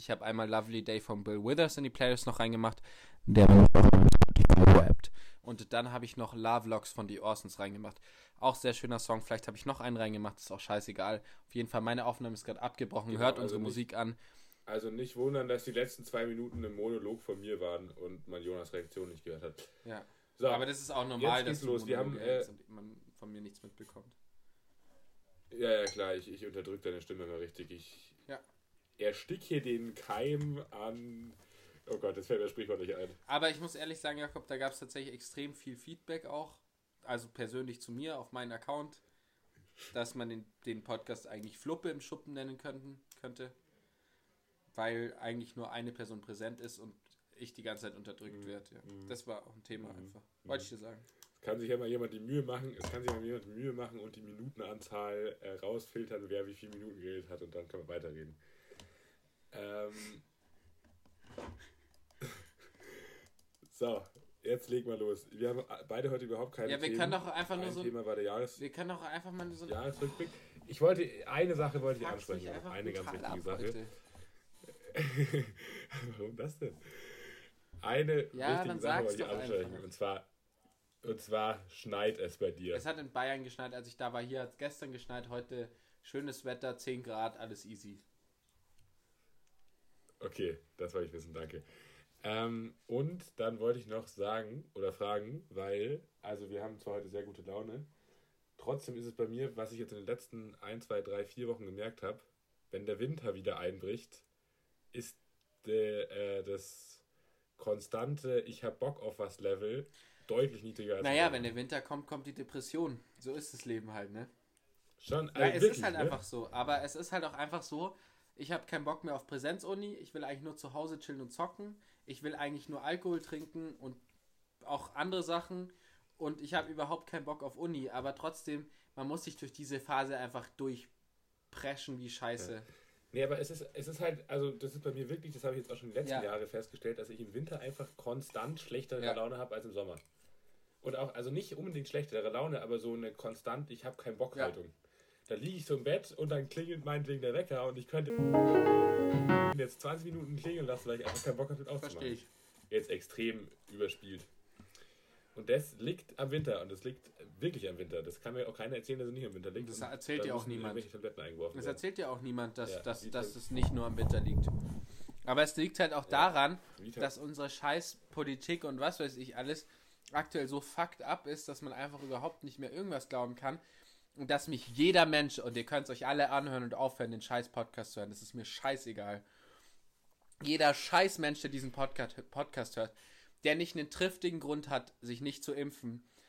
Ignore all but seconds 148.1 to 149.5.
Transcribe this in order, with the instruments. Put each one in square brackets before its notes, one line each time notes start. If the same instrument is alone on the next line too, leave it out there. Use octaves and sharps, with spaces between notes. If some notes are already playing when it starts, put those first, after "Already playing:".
Already playing: [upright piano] A#3
[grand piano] C#3
[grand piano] D#4 [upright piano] G#4
[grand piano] A#4
[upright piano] F#4
[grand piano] D#4 [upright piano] G#4
[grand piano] A#4
C#4
C#3
[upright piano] F#3 [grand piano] F#4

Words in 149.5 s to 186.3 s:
ihn jetzt 20 Minuten klingeln lassen, weil ich einfach keinen Bock habe, den auszumachen. Verstehe ich. Jetzt extrem überspielt. Und das liegt am Winter und das liegt wirklich am Winter. Das kann mir auch keiner erzählen, dass es nicht am Winter liegt. Das erzählt dir auch niemand. Das erzählt ja auch niemand, dass, Ja, dass, dass das- es nicht nur am Winter liegt. Aber es liegt halt auch daran, Wie das- dass unsere Scheißpolitik und was weiß ich alles aktuell so fucked up ist, dass man einfach überhaupt nicht mehr irgendwas glauben kann. Und dass mich jeder Mensch, und ihr könnt es euch alle anhören und aufhören, den Scheiß-Podcast zu hören, das ist mir scheißegal. Jeder Scheiß-Mensch, der diesen Podcast, Podcast hört, der nicht einen triftigen Grund hat, sich nicht zu impfen,